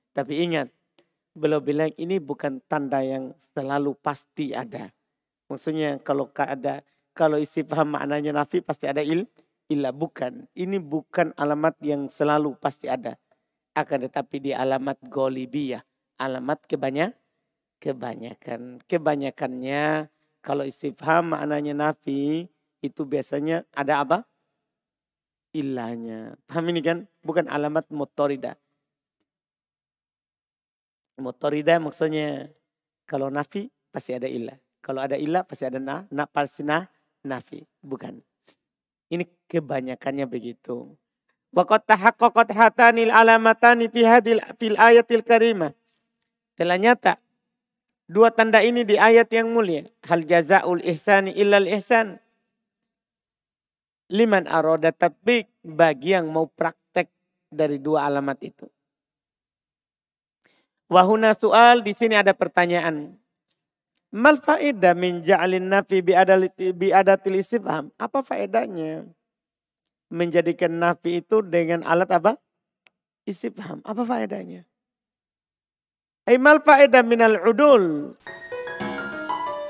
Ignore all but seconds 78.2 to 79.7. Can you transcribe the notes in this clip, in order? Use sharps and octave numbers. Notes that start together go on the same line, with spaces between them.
A#6
B4
G#6
C#2
F6
D#4
B5
D5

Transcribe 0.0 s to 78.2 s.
Tapi ingat, beliau bilang ini bukan tanda yang selalu pasti ada. Maksudnya kalau ada kalau isi paham maknanya nafi pasti ada il ilah bukan. Ini bukan alamat yang selalu pasti ada. Akan tetapi di alamat golibiyah. Alamat kebanyak, kebanyakan. Kebanyakannya kalau istifham maknanya nafi itu biasanya ada apa? Ilahnya. Paham ini kan? Bukan alamat motorida. Motorida maksudnya kalau nafi pasti ada ilah. Kalau ada ilah pasti ada na, na pasti na, nafi. Bukan. Ini kebanyakannya begitu. Waqat tahaqqaqat hatanil alamatani fi hadil fil ayatil karimah. Telah nyata dua tanda ini di ayat yang mulia. Hal jazaul ihsani illal ihsan. Liman aroda tatbik bagi yang mau praktek dari dua alamat itu. Wahuna soal di sini ada pertanyaan. Mal faedah min ja'alin nafi bi adatil istifham? Apa faedahnya? Menjadikan nafi itu dengan alat apa? Istifham. Apa faedahnya? Imal faedah minal udul.